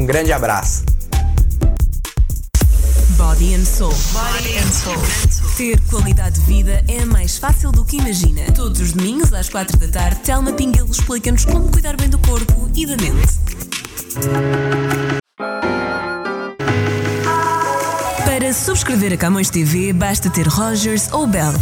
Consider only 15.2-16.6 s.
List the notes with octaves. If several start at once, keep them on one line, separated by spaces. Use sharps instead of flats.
G#3 C4 D5 E5 G#5 F6
B1 G2 F3 C4 A#4
F3
D#2 G3 C4 G4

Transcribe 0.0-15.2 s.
Um grande abraço. Body and Soul. Body and Soul. Ter qualidade de vida é mais fácil do que imagina. Todos os domingos às quatro da tarde, Telma Pinguelo explica-nos como cuidar bem do corpo e da mente.